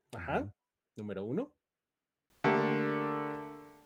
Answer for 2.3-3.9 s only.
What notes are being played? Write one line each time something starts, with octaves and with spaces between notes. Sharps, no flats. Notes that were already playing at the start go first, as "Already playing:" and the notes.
D3 A3 A#3 G4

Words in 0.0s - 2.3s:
Ajá. Número uno.